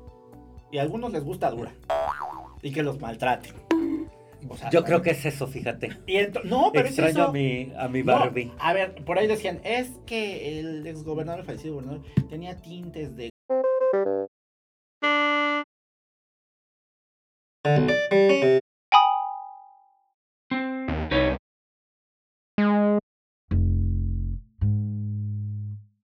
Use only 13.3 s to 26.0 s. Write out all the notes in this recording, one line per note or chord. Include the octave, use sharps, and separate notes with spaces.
C4
C5
C5
G3
G2
D4
D3
B1
D5
G3
C#4
C3
G5 G#5 B5 D#6
C4
D#2
C2 D#4 B4 C#5
G#3
F1
G#2